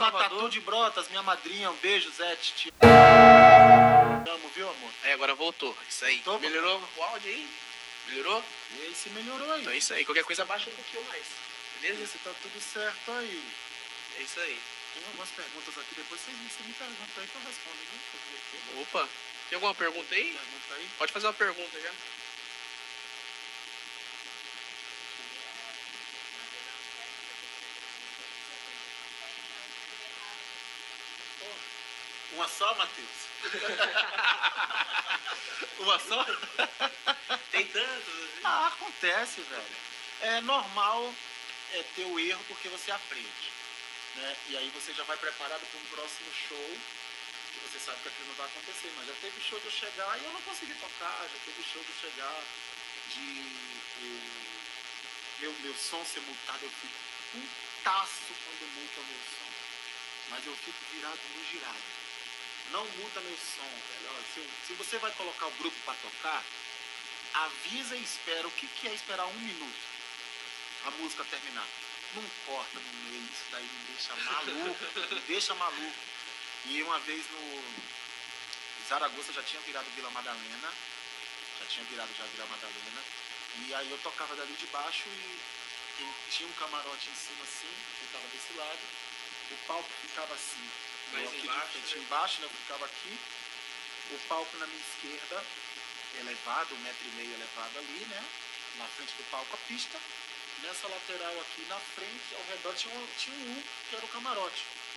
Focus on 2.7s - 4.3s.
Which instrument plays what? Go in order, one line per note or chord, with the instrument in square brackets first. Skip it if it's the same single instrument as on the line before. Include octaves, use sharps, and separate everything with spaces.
[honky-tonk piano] D2 A#2 A#4 [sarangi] E5 [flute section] F#5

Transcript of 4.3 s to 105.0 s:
amo, viu, amor? Aí agora voltou. Isso aí. Voltou, Melhorou o áudio aí? Melhorou? E aí, se melhorou aí. Então é isso aí. Qualquer coisa baixa um pouquinho mais. Beleza? Se tá tudo certo aí. É isso aí. Tem algumas perguntas aqui, depois você, você me pergunta aí que eu respondo, viu? Opa. Tem alguma pergunta aí? Pergunta aí. Pode fazer uma pergunta já. Uma só, Matheus? Uma só? Tem tantos. assim. Ah, acontece, velho. É normal é, ter o erro porque você aprende. Né? E aí você já vai preparado para um próximo show que você sabe que aquilo não vai acontecer. Mas já teve show de eu chegar e eu não consegui tocar, já teve show de eu chegar de eu- meu, meu som ser multado, eu fico putaço quando multa o meu som. Mas eu fico virado no girado. Não muda meu som, velho. Ó, Se, se você vai colocar o grupo para tocar, avisa e espera. O que, que é esperar um minuto? A música terminar. Não corta no meio, isso daí me deixa maluco, me deixa maluco. E uma vez no Zaragoza já tinha virado Vila Madalena, já tinha virado já Vila Madalena, e aí eu tocava dali de baixo e, e tinha um camarote em cima assim, ficava desse lado, o palco ficava assim, Mais aqui embaixo, de né? embaixo, né, eu ficava aqui, o palco na minha esquerda, elevado, um metro e meio elevado ali, né? Na frente do palco a pista. Nessa lateral aqui na frente, ao redor, tinha um, tinha um que era o camarote.